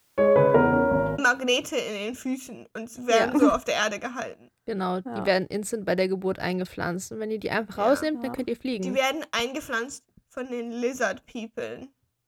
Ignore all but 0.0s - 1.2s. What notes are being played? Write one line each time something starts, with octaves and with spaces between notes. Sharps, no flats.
G#3 C#5
C#3 B4
E2 A#4
C#4
G#1